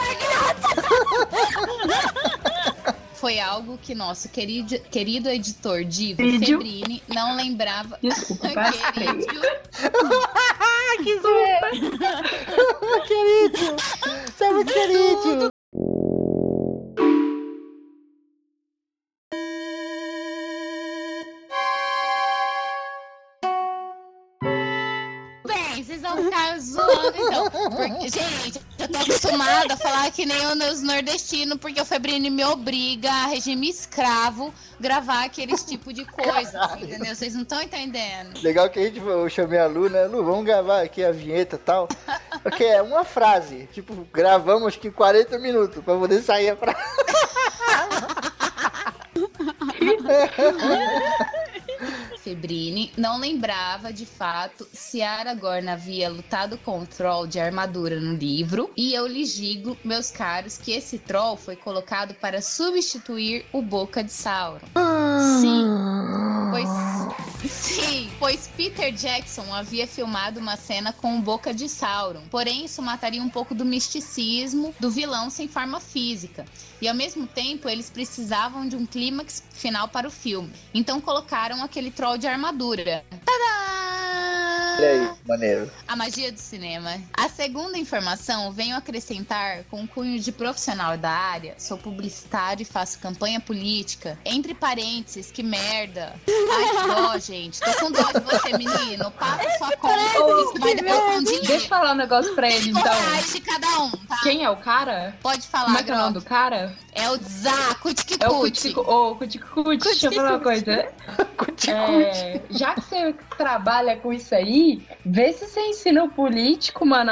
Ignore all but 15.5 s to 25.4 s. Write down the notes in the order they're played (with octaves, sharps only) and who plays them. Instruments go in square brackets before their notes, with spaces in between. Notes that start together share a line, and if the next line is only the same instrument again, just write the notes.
[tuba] F1
[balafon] D4 E4 F#4 A4
[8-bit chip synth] E4 D#5
[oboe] C#5 [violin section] G5 C6
[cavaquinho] F#4
[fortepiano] C3 C#5 [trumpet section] A4 B5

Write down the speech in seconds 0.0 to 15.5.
Foi algo que nosso querido, querido editor Divo Vídeo. Febrini não lembrava. Desculpa, bastante. Querido, Querido! Você é muito Tudo querido!